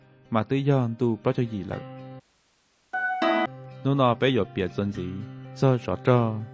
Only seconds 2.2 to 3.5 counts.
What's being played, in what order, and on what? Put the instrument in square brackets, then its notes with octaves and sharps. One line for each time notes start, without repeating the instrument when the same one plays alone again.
[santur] F#5
[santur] A3 D#5 D#6 [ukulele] E4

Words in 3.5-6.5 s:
นุนอไปหยดเปียดจนสีเจ้าจอจอ